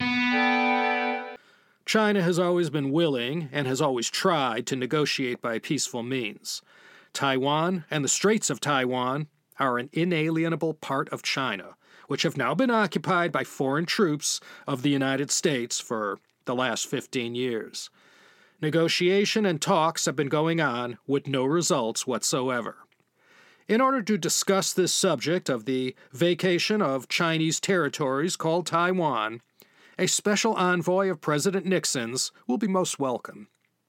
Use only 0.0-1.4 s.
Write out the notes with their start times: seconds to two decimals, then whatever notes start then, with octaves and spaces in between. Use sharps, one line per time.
0.01 B3
0.31 A4 D5 G5